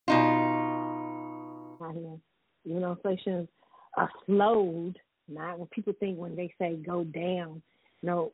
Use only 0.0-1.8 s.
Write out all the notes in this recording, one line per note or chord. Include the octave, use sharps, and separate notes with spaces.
B2 D#4 F4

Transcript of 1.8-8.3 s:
out here. You know, inflation uh, slowed. Not when people think when they say go down, no,